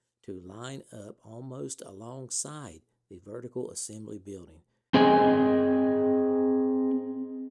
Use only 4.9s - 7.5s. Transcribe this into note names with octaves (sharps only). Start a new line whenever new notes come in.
C4 G#4 D#5 G#5